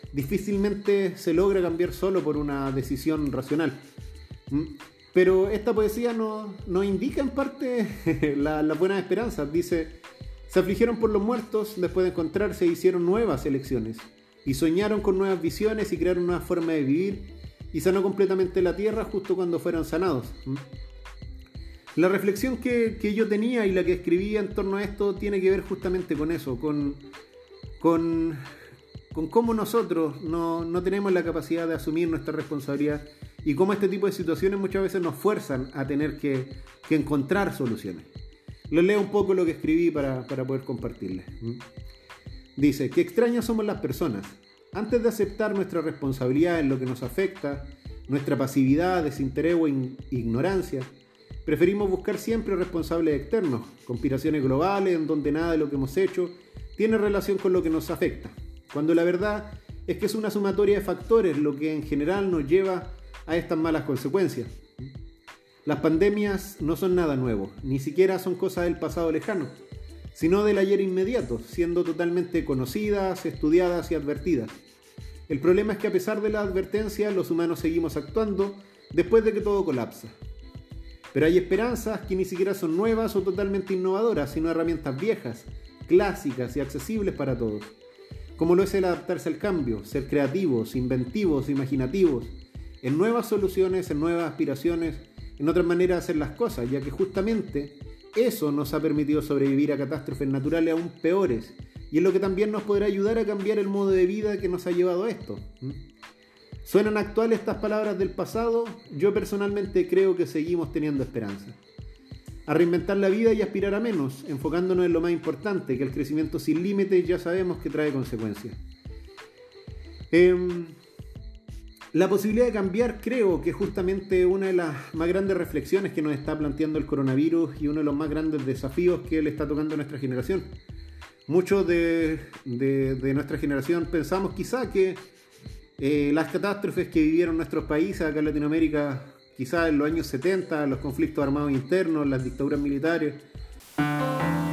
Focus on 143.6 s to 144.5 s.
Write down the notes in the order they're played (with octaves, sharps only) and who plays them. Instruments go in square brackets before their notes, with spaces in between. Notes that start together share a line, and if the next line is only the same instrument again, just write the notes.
[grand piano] D3 [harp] D4
[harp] E4
[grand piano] C4
[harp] A3 D4
[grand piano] E2 [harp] E3 A3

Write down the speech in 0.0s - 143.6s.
difícilmente se logra cambiar solo por una decisión racional. ¿Mm? Pero esta poesía nos no indica en parte las la buenas esperanzas. Dice, se afligieron por los muertos, después de encontrarse hicieron nuevas elecciones. Y soñaron con nuevas visiones y crearon una forma de vivir. Y sanó completamente la tierra justo cuando fueron sanados. ¿Mm? La reflexión que, yo tenía y la que escribía en torno a esto tiene que ver justamente con eso, con, con, con cómo nosotros no, no, tenemos la capacidad de asumir nuestra responsabilidad y cómo este tipo de situaciones muchas veces nos fuerzan a tener que, que encontrar soluciones. Les leo un poco lo que escribí para, para poder compartirles. Dice, qué extrañas somos las personas. Antes de aceptar nuestra responsabilidad en lo que nos afecta, nuestra pasividad, desinterés o ignorancia, Preferimos buscar siempre responsables externos, conspiraciones globales en donde nada de lo que hemos hecho tiene relación con lo que nos afecta, cuando la verdad es que es una sumatoria de factores lo que en general nos lleva a estas malas consecuencias. Las pandemias no son nada nuevo, ni siquiera son cosas del pasado lejano, sino del ayer inmediato, siendo totalmente conocidas, estudiadas y advertidas. El problema es que a pesar de la advertencia, los humanos seguimos actuando después de que todo colapsa. Pero hay esperanzas que ni siquiera son nuevas o totalmente innovadoras, sino herramientas viejas, clásicas y accesibles para todos. Como lo es el adaptarse al cambio, ser creativos, inventivos, imaginativos, en nuevas soluciones, en nuevas aspiraciones, en otras maneras de hacer las cosas, ya que justamente eso nos ha permitido sobrevivir a catástrofes naturales aún peores y es lo que también nos podrá ayudar a cambiar el modo de vida que nos ha llevado a esto. ¿Suenan actuales estas palabras del pasado? Yo personalmente creo que seguimos teniendo esperanza. A reinventar la vida y aspirar a menos, enfocándonos en lo más importante, que el crecimiento sin límites ya sabemos que trae consecuencias. Em, la posibilidad de cambiar creo que es justamente una de las más grandes reflexiones que nos está planteando el coronavirus y uno de los más grandes desafíos que le está tocando a nuestra generación. Muchos de nuestra generación pensamos quizá que eh, las catástrofes que vivieron nuestros países acá en Latinoamérica, quizás en los años 70, los conflictos armados internos, las dictaduras militares,